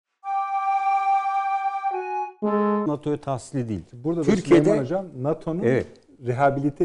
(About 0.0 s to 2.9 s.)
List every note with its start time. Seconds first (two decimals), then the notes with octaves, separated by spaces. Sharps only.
0.23 G5 D6
1.91 F#4 G#5
2.43 G#3 A4